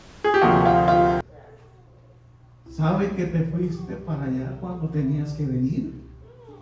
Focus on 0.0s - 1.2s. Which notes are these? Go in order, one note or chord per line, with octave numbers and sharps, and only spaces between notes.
G#4
G4
D2 C3 F3 A#3 F#4
F4
F4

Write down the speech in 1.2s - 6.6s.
Sabe que te fuiste para allá cuando tenías que venir